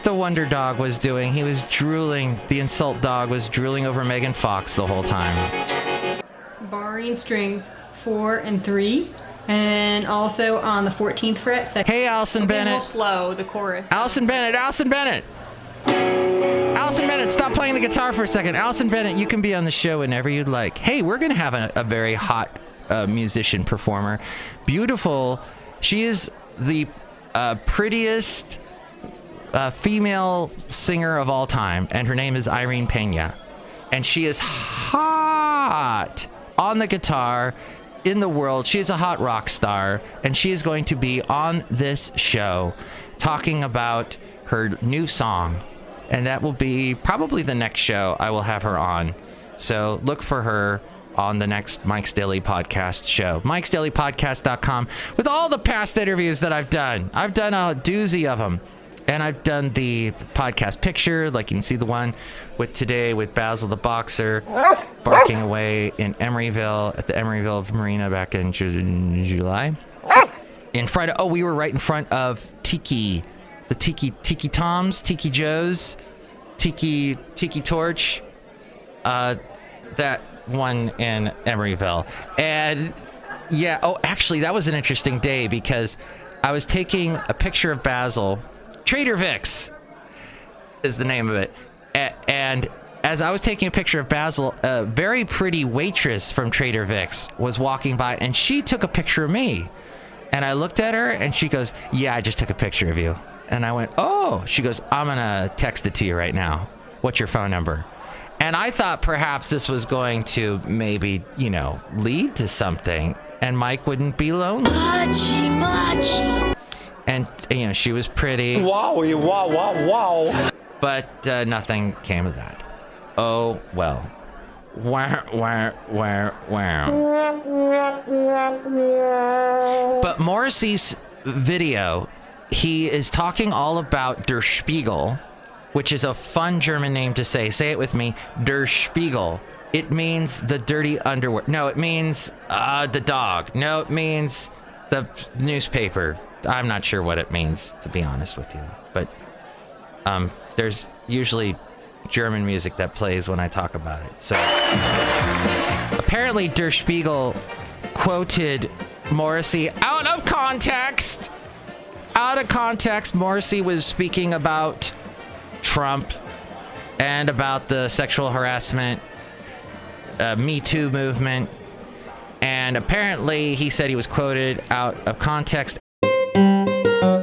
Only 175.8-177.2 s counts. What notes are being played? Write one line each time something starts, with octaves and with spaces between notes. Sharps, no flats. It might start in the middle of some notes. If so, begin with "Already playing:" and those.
C5
G3
C5
A#4
F#3